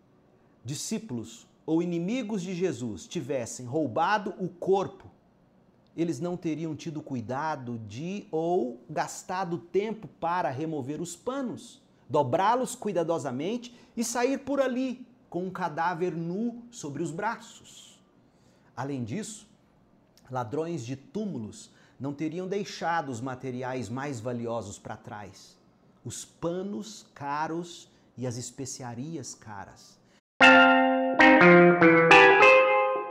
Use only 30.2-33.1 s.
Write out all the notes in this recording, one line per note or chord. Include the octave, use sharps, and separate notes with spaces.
C4 F5 A5
C4 D#4
F3
E3
G4 B4 G#5 A5
G#4 C5